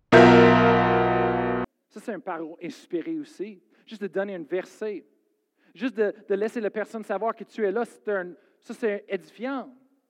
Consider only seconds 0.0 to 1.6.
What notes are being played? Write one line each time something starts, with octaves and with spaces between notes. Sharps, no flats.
B1 B2 F4 A#4 E5 G6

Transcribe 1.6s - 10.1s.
Ça, c'est une parole inspirée aussi. Juste de donner un verset. Juste de, laisser la personne savoir que tu es là, c'est un, ça, c'est édifiant.